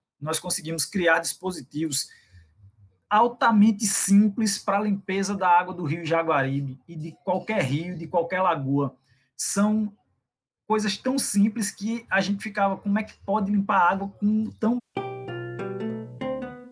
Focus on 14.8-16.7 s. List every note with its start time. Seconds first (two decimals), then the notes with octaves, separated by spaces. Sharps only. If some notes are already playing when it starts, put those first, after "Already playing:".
14.97 B1 G4
15.28 B1 F4
15.59 B2 G3
15.80 A3
15.90 B1
16.21 D2 C4
16.42 B3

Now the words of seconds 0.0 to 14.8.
nós conseguimos criar dispositivos altamente simples para a limpeza da água do rio Jaguaribe e de qualquer rio, de qualquer lagoa. São coisas tão simples que a gente ficava, como é que pode limpar água com tão